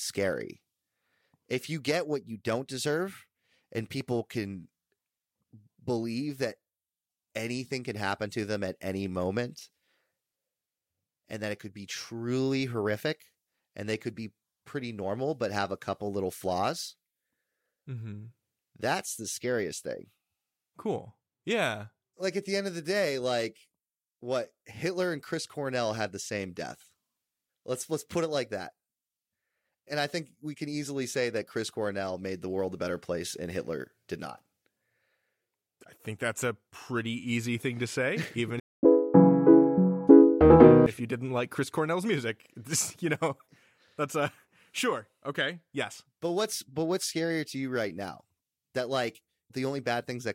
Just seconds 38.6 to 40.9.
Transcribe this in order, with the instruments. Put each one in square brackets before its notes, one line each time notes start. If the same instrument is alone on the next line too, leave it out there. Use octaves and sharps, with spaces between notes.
[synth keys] C#4 E4 G#4 B4
[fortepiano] C#3 E3 [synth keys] F#3
[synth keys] C#4 E4 G#4 B4
F#3
C#4 E4 G#4 B4
[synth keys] D#2 [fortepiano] D#3
[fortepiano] E3
B2 D#3